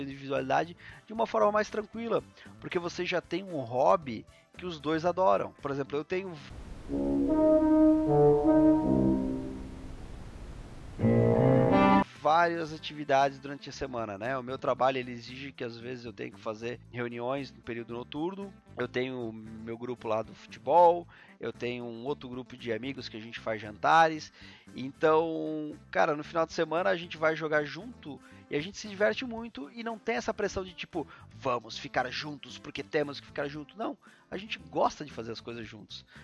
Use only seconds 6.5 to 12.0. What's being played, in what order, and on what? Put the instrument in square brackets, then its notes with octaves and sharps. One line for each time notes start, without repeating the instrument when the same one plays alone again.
[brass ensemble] C#2
D#4
D#4
D3
D#4
C2
[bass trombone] A#1 [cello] A#2
[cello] C3
[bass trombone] G3 [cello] D4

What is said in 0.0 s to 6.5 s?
individualidade de uma forma mais tranquila. Porque você já tem um hobby que os dois adoram. Por exemplo, eu tenho